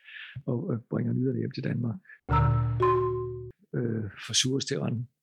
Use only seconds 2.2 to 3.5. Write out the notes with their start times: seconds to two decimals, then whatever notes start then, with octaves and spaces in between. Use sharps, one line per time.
2.29 D2 A#2 D3 A#5 E6
2.80 F#4 C6